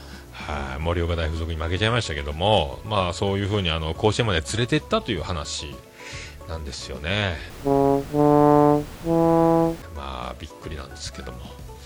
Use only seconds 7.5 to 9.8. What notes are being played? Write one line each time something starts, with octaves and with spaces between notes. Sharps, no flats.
C#3
D3
E3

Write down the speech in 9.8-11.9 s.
まあ、びっくりなんですけども。